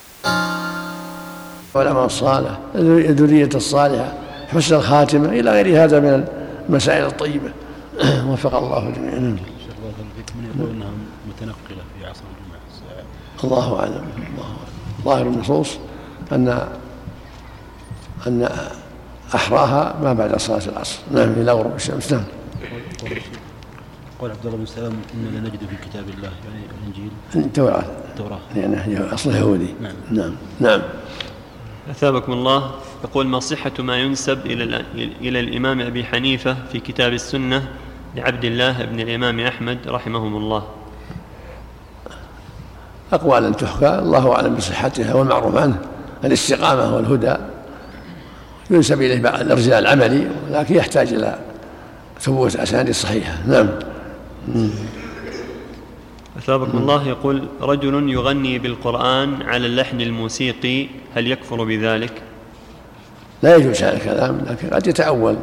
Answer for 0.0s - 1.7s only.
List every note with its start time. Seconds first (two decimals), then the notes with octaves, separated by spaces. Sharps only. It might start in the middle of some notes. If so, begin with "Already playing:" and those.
0.24 F3 C#4 D#4 F4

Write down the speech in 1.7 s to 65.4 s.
والعمل الصالح الذرية الصالحة حسن الخاتمة إلى غير هذا من المسائل الطيبة. وفق الله الجميع. من يقول انها متنقله في عصر الجمعه الله أعلم. الله أعلم. ظاهر النصوص ان أن أحراها ما بعد صلاة العصر. نعم إلى غروب الشمس. نعم. قال عبد الله بن سلام اننا نجد في كتاب الله يعني الإنجيل. التوراة. التوراة. يعني اصله يهودي. نعم. نعم نعم. أثابكم الله. يقول ما صحة ما ينسب إلى إلى الإمام أبي حنيفة في كتاب السنة لعبد الله بن الإمام أحمد رحمهم الله. أقوالا تحكى الله أعلم بصحتها والمعروف عنه. الاستقامة والهدى. ينسب إليه بعض الإرجاء العملي ولكن يحتاج إلى ثبوت أسانيد صحيحة. نعم. أثابكم الله يقول رجل يغني بالقرآن على اللحن الموسيقي هل يكفر بذلك؟ لا يجوز هذا الكلام لكن قد يتأول.